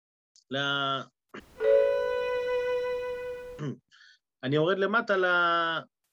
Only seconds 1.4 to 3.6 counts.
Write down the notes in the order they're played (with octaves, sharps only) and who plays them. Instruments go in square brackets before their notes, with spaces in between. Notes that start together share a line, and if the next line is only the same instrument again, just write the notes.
[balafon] A4 C#5 [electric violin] B4